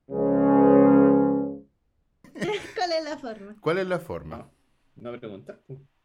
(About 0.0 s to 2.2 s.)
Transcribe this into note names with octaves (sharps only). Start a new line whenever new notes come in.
C#2 C#3 F3